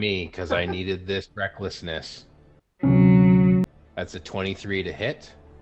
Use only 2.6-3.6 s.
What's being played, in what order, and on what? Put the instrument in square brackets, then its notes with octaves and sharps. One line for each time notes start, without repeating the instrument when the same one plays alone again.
[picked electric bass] D2 C3 C#4 [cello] F#3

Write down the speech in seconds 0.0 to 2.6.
me because I needed this recklessness.